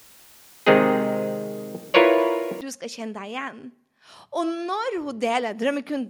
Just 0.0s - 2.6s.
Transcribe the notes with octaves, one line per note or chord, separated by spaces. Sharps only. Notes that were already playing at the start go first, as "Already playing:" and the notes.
C3 D#3 G#3 C4 D#4 G#4
E4 F4 A#4 B4 C#5 D5